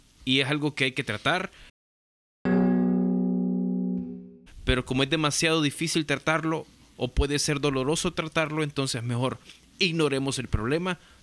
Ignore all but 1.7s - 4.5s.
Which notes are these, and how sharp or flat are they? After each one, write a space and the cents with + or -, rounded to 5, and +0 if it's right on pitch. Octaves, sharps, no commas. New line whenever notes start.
F#3 +0 B3 +0 G#4 -45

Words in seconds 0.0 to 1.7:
y es algo que hay que tratar,